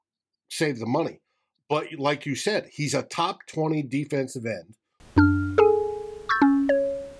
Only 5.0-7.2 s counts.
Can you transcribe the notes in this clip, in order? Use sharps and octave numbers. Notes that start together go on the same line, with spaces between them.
F#2 D4 F6
G#4 A4 G#5
C#6 E6 G6 A6
C#4
C#5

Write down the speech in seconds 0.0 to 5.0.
save the money. But like you said, he's a top 20 defensive end